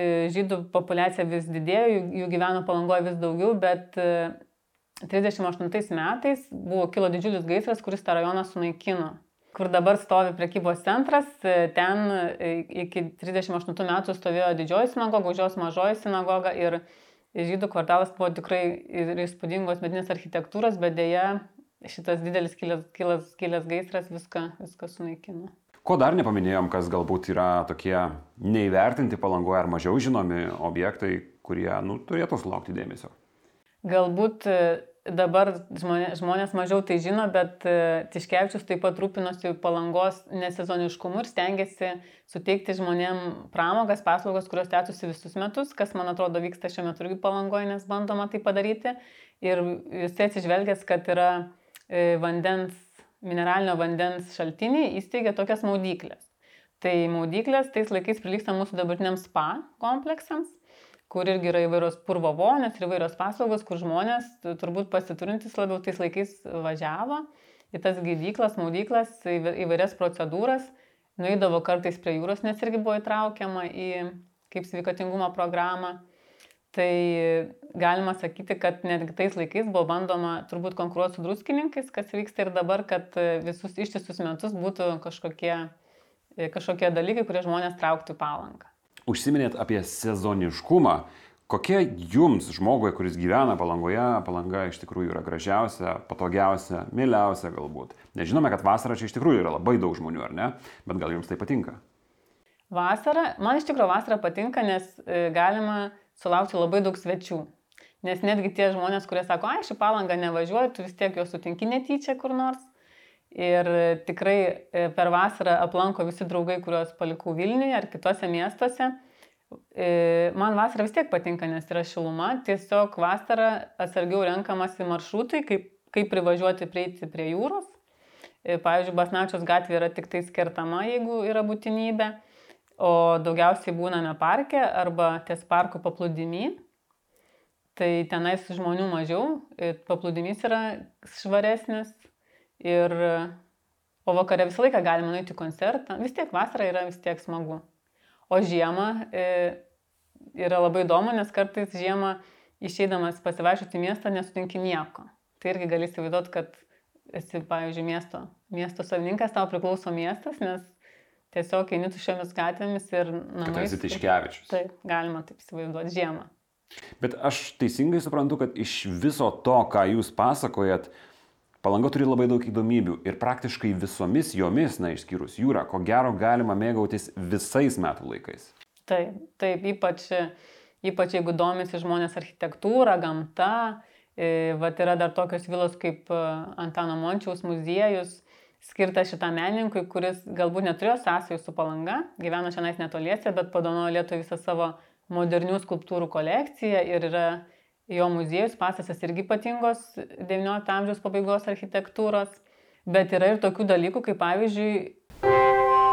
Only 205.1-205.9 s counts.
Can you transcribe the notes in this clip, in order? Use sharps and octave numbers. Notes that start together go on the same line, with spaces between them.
G4 C5
G5 C6